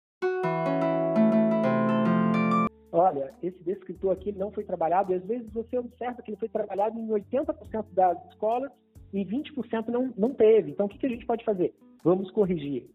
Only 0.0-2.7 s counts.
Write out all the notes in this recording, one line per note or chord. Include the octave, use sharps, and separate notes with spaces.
F#4
E3
C#4
E4
A3
A3
E4
C3
A4
F3
D5
D6